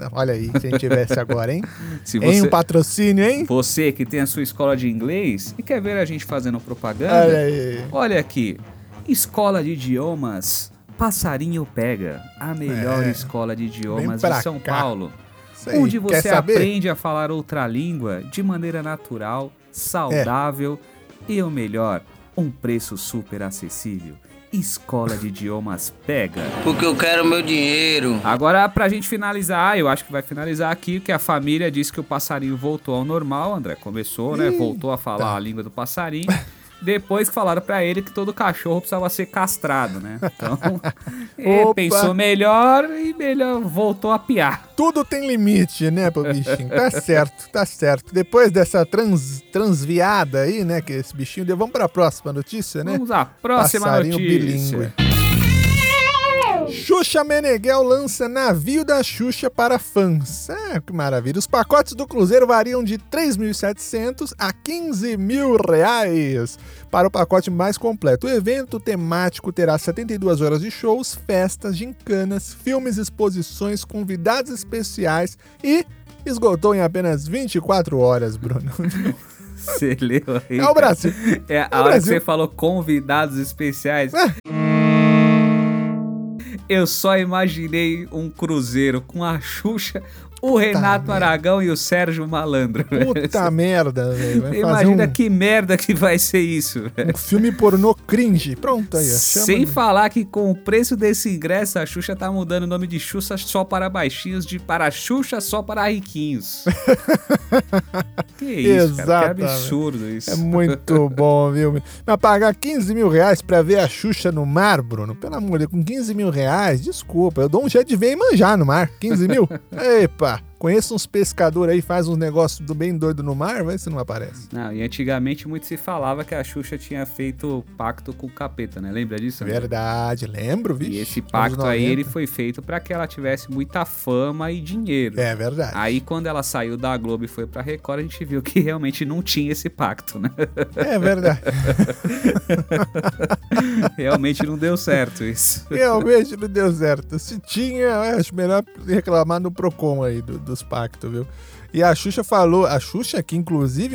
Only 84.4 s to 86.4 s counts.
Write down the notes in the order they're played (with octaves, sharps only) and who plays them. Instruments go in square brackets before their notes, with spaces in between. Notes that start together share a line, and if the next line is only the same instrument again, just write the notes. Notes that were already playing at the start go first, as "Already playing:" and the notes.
[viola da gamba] D#3 A3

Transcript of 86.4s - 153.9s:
eu só imaginei um cruzeiro com a Xuxa, o Renato merda. Aragão e o Sérgio Malandro. Puta merda, velho. Imagina um, que merda que vai ser isso, um filme pornô cringe. Pronto aí, Sem falar que com o preço desse ingresso, a Xuxa tá mudando o nome de Xuxa só para baixinhos, de para Xuxa só para riquinhos. que isso, cara? Que absurdo isso. É muito bom, viu? Mas pagar 15 mil reais pra ver a Xuxa no mar, Bruno? Pelo amor de Deus, com 15 mil reais, desculpa, eu dou um jeito de ver e manjar no mar. 15 mil? Epa, conheço uns pescadores aí, faz uns negócios do bem doido no mar, vai se não aparece. Não, e antigamente muito se falava que a Xuxa tinha feito pacto com o capeta, né? Lembra disso? Verdade, lembro, viu? E esse pacto aí, ele foi feito pra que ela tivesse muita fama e dinheiro. É verdade. Aí quando ela saiu da Globo e foi pra Record, a gente viu que realmente não tinha esse pacto, né? É verdade. realmente não deu certo isso. Realmente não deu certo. Se tinha, acho melhor reclamar no Procon aí do- dos pactos, viu? E a Xuxa falou, a Xuxa que inclusive